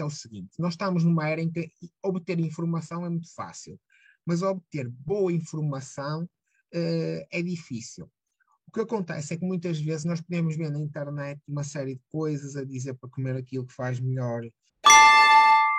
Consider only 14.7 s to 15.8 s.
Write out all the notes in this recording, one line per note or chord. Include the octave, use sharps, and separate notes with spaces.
A5 D6 C7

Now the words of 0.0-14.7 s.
é o seguinte: nós estamos numa era em que obter informação é muito fácil, mas obter boa informação uh, é difícil. O que acontece é que muitas vezes nós podemos ver na internet uma série de coisas a dizer para comer aquilo que faz melhor